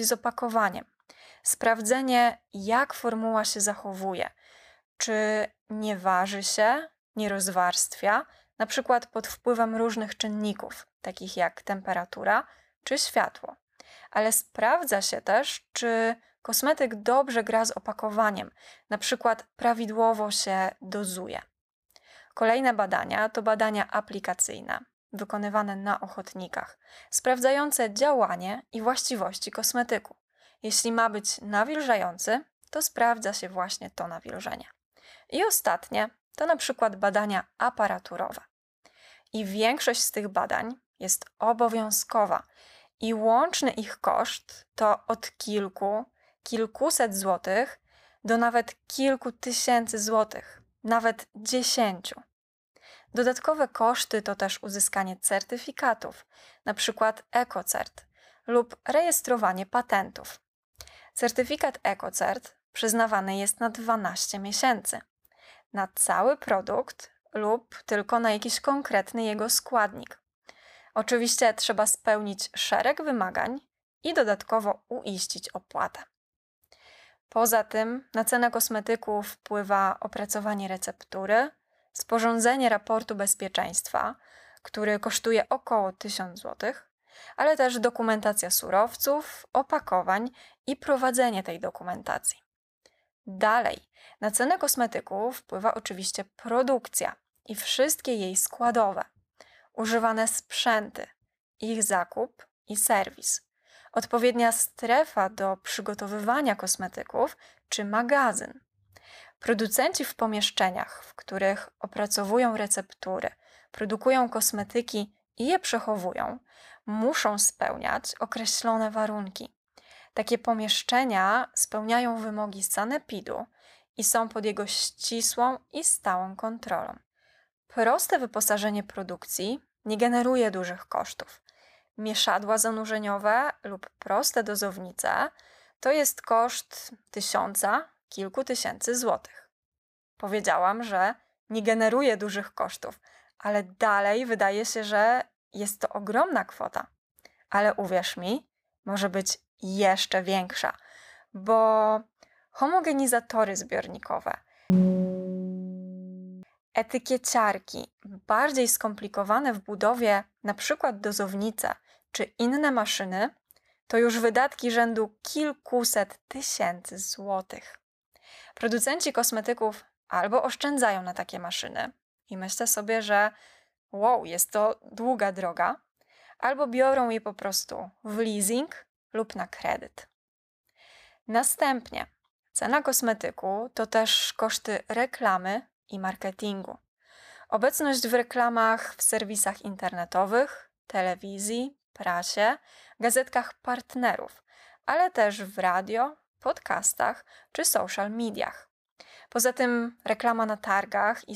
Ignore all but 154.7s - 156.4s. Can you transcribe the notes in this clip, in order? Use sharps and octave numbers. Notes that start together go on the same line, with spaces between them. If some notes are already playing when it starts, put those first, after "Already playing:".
Already playing: F#3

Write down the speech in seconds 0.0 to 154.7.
z opakowaniem. Sprawdzenie, jak formuła się zachowuje, czy nie waży się, nie rozwarstwia, na przykład pod wpływem różnych czynników, takich jak temperatura czy światło. Ale sprawdza się też, czy kosmetyk dobrze gra z opakowaniem, na przykład prawidłowo się dozuje. Kolejne badania to badania aplikacyjne, wykonywane na ochotnikach, sprawdzające działanie i właściwości kosmetyku. Jeśli ma być nawilżający, to sprawdza się właśnie to nawilżenie. I ostatnie to na przykład badania aparaturowe. I większość z tych badań jest obowiązkowa i łączny ich koszt to od kilku, kilkuset złotych do nawet kilku tysięcy złotych, nawet dziesięciu. Dodatkowe koszty to też uzyskanie certyfikatów, np. EcoCert lub rejestrowanie patentów. Certyfikat EcoCert przyznawany jest na 12 miesięcy. Na cały produkt lub tylko na jakiś konkretny jego składnik. Oczywiście trzeba spełnić szereg wymagań i dodatkowo uiścić opłatę. Poza tym na cenę kosmetyku wpływa opracowanie receptury, sporządzenie raportu bezpieczeństwa, który kosztuje około 1000 zł, ale też dokumentacja surowców, opakowań i prowadzenie tej dokumentacji. Dalej, na cenę kosmetyku wpływa oczywiście produkcja i wszystkie jej składowe, używane sprzęty, ich zakup i serwis, odpowiednia strefa do przygotowywania kosmetyków czy magazyn. Producenci w pomieszczeniach, w których opracowują receptury, produkują kosmetyki i je przechowują, muszą spełniać określone warunki. Takie pomieszczenia spełniają wymogi sanepidu i są pod jego ścisłą i stałą kontrolą. Proste wyposażenie produkcji nie generuje dużych kosztów. Mieszadła zanurzeniowe lub proste dozownice to jest koszt tysiąca, kilku tysięcy złotych. Powiedziałam, że nie generuje dużych kosztów, ale dalej wydaje się, że jest to ogromna kwota. Ale uwierz mi, może być jeszcze większa, bo homogenizatory zbiornikowe,